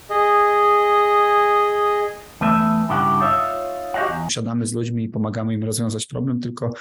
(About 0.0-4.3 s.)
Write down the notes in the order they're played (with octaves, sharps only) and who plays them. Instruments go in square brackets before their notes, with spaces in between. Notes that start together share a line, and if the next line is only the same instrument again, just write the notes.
[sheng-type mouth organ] G#4 D#5
[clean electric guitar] E2 A3 B4 E5
G2 C#3 E4 G4 A4 F#5
D#4 F4 C#5 E5
F#4 G4 D#5 F5 F#5
E2